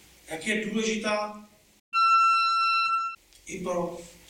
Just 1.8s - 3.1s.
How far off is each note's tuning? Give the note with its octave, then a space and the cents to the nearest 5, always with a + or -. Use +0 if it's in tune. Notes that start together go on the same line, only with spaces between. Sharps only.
E6 +35